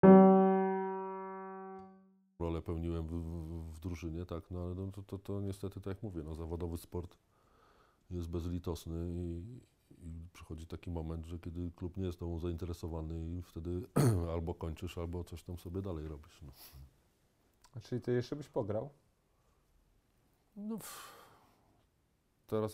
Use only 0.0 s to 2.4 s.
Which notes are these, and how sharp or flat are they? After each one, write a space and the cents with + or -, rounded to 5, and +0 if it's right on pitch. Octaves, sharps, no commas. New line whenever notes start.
G3 -45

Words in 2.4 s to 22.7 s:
rolę pełniłem w, w, w drużynie, tak, no ale no, to, to, to niestety, tak jak mówię, no, zawodowy sport jest bezlitosny i, i przychodzi taki moment, że kiedy klub nie jest tobą zainteresowany i wtedy albo kończysz, albo coś tam sobie dalej robisz. No. A czyli ty jeszcze byś pograł? No, teraz